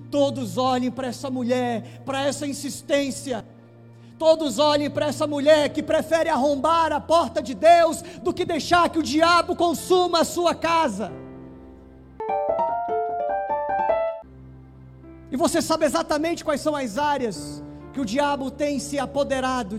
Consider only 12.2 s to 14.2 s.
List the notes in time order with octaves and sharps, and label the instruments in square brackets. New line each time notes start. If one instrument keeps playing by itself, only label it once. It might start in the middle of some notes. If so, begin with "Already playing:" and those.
Already playing: [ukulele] A4
[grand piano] D5 [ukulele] G5
[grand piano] E5
[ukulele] A#5
[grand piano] F5
[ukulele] A4 [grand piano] F5
[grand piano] F5
[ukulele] D5
[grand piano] G5
[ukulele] D5 [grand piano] A5
[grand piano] G5
[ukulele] A5
[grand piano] E5